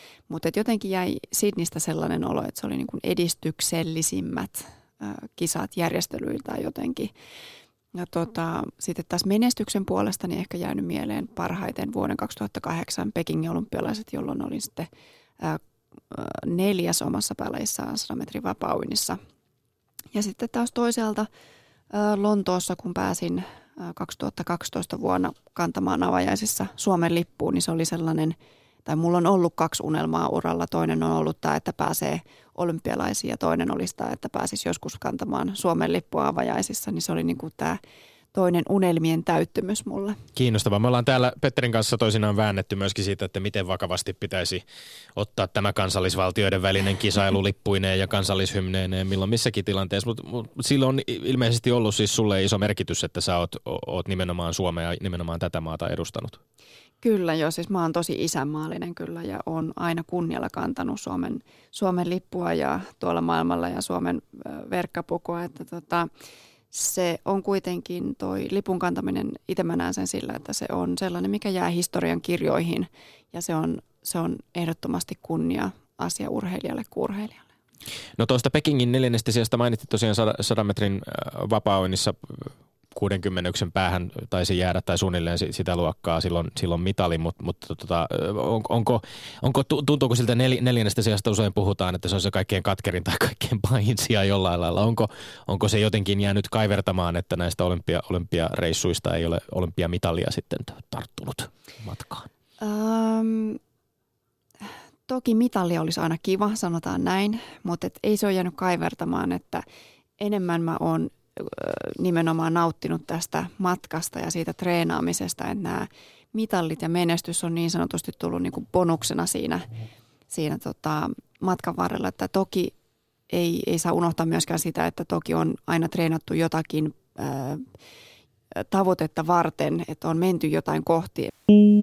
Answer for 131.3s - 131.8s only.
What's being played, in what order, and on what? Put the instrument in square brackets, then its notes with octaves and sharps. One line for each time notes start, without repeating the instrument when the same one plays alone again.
[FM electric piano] G#3